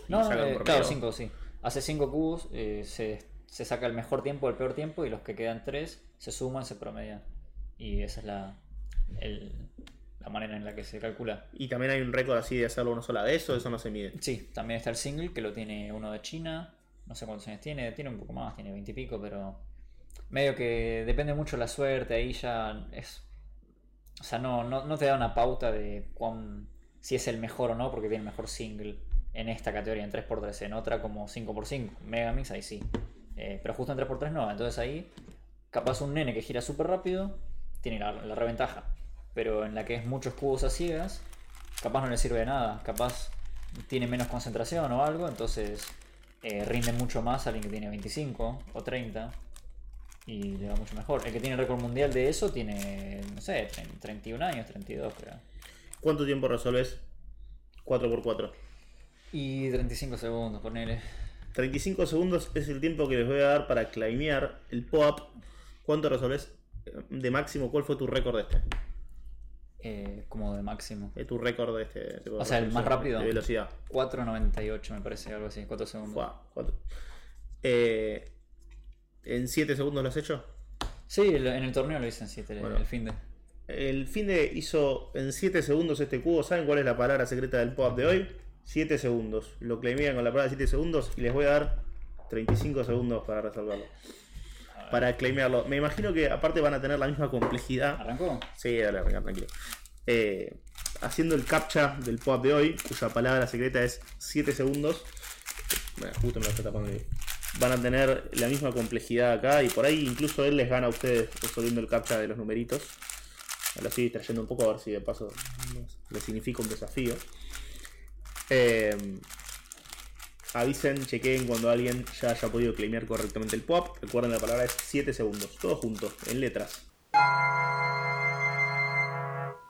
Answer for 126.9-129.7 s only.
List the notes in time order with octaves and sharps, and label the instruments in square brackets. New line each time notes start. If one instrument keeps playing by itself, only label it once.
[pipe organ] C#3 E3 [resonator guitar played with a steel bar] G#5 [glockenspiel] B5 F6 G6 [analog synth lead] C7